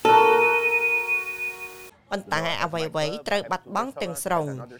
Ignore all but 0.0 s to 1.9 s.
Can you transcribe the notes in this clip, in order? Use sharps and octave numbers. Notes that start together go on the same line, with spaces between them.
F#4 A4 A#4 D#7